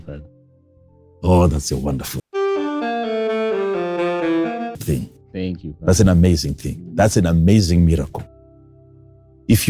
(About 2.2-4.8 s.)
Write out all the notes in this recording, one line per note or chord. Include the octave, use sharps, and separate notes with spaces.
G4
D4
A#3
A3
A3
G3
F3
F3
E3
A#3
A#3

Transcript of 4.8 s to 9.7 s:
thing. Thank you. Father. That's an amazing thing. That's an amazing miracle. If